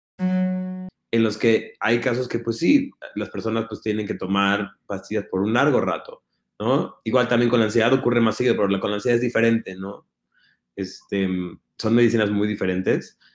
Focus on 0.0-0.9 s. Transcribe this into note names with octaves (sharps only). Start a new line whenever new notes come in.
F#3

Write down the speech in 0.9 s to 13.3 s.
en los que hay casos que, pues sí, las personas pues tienen que tomar pastillas por un largo rato, ¿no? Igual también con la ansiedad ocurre más seguido, pero con la ansiedad es diferente, ¿no? Este, son medicinas muy diferentes,